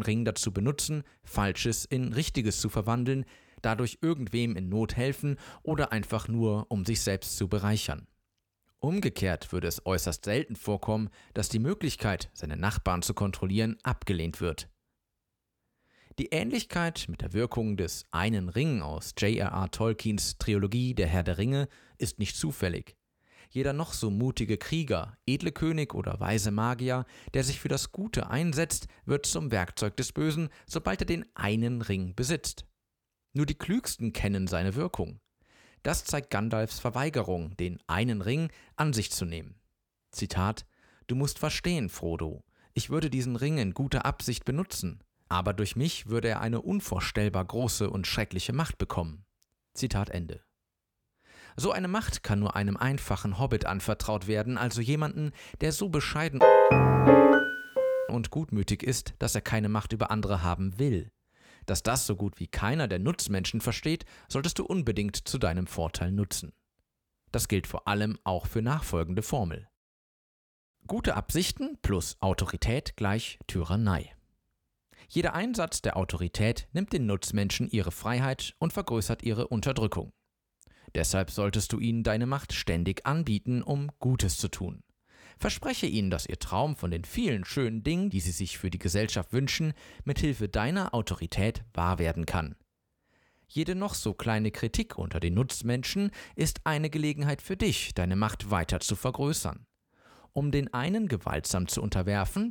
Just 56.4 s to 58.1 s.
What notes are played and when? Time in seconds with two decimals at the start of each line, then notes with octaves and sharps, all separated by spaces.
56.41 G#4 B4 C5 D#5 A5
56.70 F1 C2 D#7
57.06 C#4 D4 G#4 A4 C5 D5
57.33 F#6
57.76 C5